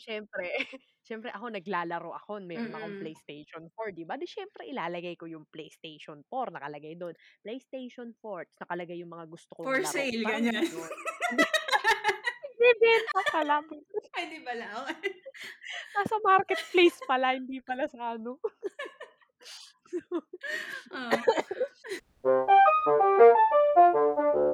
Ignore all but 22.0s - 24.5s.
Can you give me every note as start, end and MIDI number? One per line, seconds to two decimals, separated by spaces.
22.25 22.40 48
22.49 22.64 79
22.66 22.83 87
22.87 22.95 50
23.00 23.16 67
23.19 23.29 58
23.35 23.47 81
23.52 23.69 74
23.76 23.87 65
23.94 24.09 50
24.17 24.28 62
24.33 24.50 38